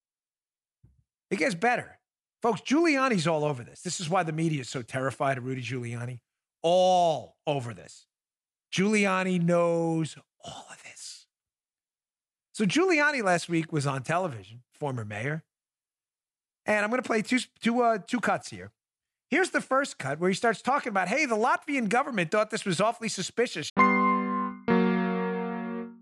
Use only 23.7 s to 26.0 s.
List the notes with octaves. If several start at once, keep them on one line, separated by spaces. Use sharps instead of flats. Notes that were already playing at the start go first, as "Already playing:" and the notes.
G3 B3 C6 C7
F#3 A#3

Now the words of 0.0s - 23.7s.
It gets better. Folks, Giuliani's all over this. This is why the media is so terrified of Rudy Giuliani. All over this. Giuliani knows all of this. So Giuliani last week was on television, former mayor. And I'm going to play two, two, uh, two cuts here. Here's the first cut where he starts talking about, hey, the Latvian government thought this was awfully suspicious.